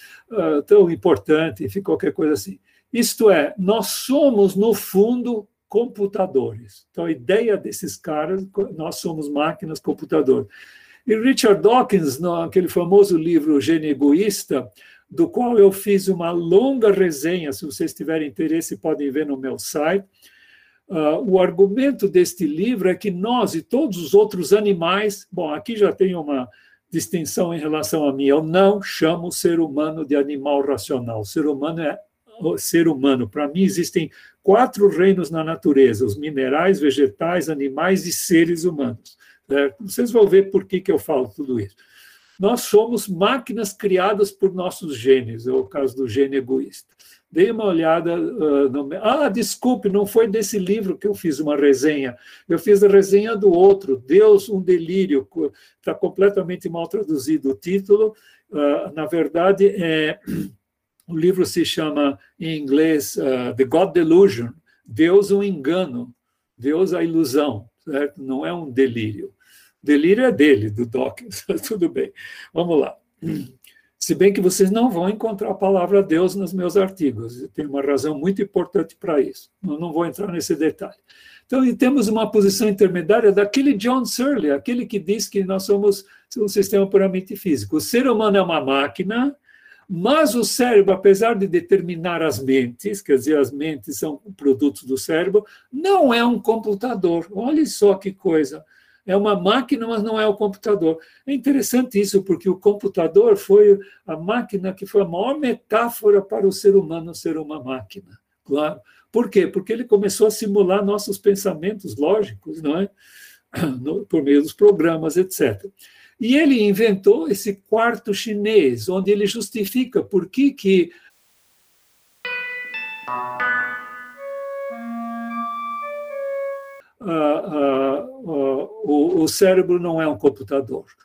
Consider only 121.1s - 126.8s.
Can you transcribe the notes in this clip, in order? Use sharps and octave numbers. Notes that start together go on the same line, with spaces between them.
B4
A5
B2
B3
C#5
A#3
D6
D5
C#5